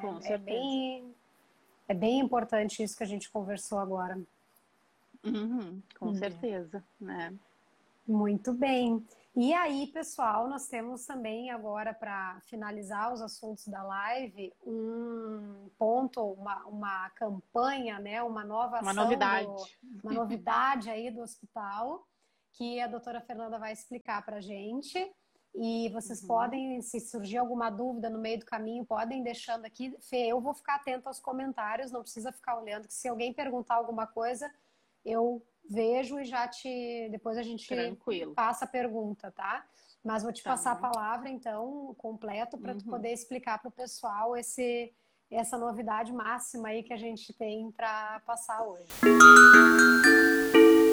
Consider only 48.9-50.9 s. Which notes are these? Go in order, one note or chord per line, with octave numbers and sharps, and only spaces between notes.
B3 E4 G#4
D#6 F6
E6 F#6
B3 E4 G#4 F6 G6
F6 G6
C#4 E4 A4 G6 A6
C#4 E4 A4